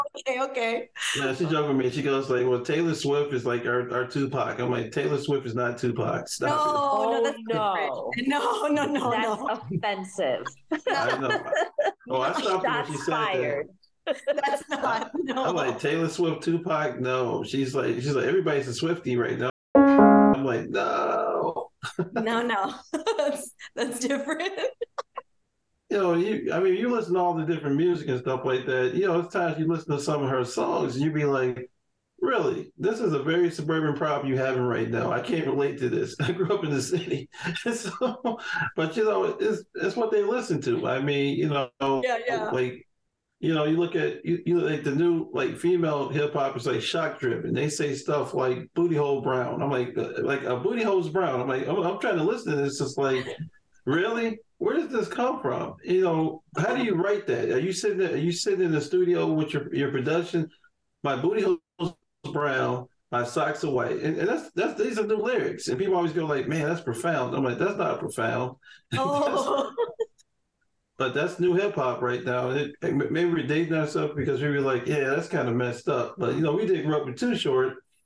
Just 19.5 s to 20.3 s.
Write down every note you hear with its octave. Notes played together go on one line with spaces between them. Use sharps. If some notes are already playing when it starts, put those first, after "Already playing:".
C#4 C#5
G#3 F5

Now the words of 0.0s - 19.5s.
Oh, okay, okay. Yeah, she's joking with me. She goes like, "Well, Taylor Swift is like our, our Tupac." I'm like, Taylor Swift is not Tupac. Stop no, it. Oh, no, that's no, different. no, no, no, that's no. offensive. I know. Oh, I stopped her when she said fired. that. That's not. No. I'm like Taylor Swift, Tupac. No, she's like she's like everybody's a Swifty right now.